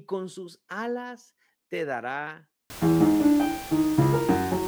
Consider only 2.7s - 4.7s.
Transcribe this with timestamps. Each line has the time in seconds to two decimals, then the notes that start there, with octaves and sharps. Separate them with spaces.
2.82 E2
3.00 G#2
3.20 D4
3.40 G5
3.71 D#3
3.98 C#2
4.12 A#4
4.29 F#2
4.51 F#3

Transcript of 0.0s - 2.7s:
con sus alas te dará